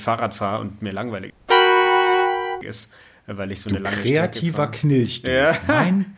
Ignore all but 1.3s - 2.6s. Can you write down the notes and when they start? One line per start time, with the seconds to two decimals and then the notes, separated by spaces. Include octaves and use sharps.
1.50 F#4 A#4 G5 B5